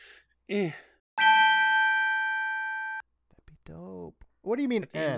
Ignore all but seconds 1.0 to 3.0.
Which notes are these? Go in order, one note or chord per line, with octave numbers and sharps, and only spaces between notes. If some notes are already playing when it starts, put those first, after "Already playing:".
A5 G6 B6 D7 G7